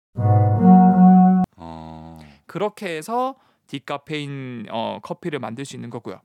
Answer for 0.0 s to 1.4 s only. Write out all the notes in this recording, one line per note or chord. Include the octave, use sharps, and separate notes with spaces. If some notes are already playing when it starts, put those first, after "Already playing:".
G#2 B2
F#3 A#3
F#3